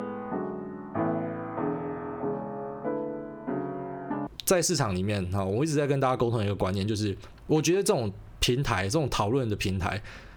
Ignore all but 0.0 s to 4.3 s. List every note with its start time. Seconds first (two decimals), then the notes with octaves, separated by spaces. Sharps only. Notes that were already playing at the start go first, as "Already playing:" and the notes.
Already playing: A2 G#3 B3
0.31 F#2 D3 G#3 D4 F#4
0.95 A1 A2 E3 B3
1.57 E1 E2 D3
2.20 E1 E2 C#3 G#3 C#4
2.84 D3 A3 E4 B4
3.47 D2 C#3 F#3
4.10 C#3 G#3 D4